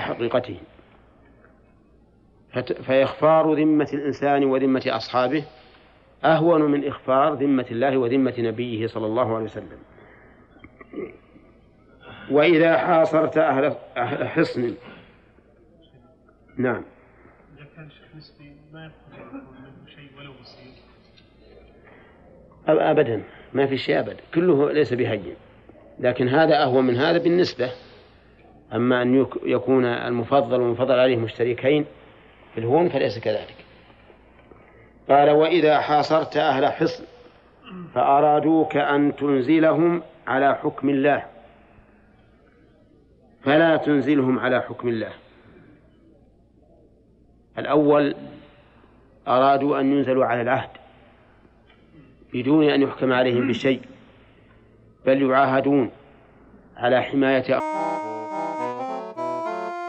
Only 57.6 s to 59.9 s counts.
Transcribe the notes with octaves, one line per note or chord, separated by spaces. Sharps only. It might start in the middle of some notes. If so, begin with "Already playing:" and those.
Already playing: D#4
E3 G3
A2
E3 G3
B2 B3
C4
F#3 A3
B2 E4
F#3 A3 F4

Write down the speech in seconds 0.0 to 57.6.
حقيقته. فإخفار ذمة الإنسان وذمة أصحابه أهون من إخفار ذمة الله وذمة نبيه صلى الله عليه وسلم. وإذا حاصرت أهل حصن. نعم. إذا كان نسبي ما منه شيء ولو بسيط. أبدا. ما في شيء أبدا. كله ليس بهين. لكن هذا أهون من هذا بالنسبة. أما أن يكون المفضل والمفضل عليه مشتركين في الهون فليس كذلك. قال وإذا حاصرت أهل حصن فأرادوك أن تنزلهم على حكم الله. فلا تنزلهم على حكم الله. الأول أرادوا أن ينزلوا على العهد بدون أن يحكم عليهم بشيء بل يعاهدون على حماية